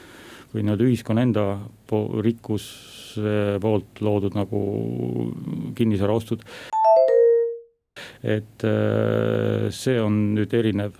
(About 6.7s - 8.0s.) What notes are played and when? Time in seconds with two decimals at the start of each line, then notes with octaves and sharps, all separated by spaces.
6.73 A5
6.85 E5
6.96 C5
7.08 A#4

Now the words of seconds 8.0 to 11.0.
et äh, see on nüüd erinev.